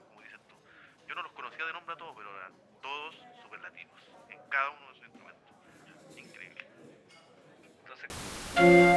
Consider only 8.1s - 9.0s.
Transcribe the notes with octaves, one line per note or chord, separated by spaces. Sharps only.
F3 C#4 F5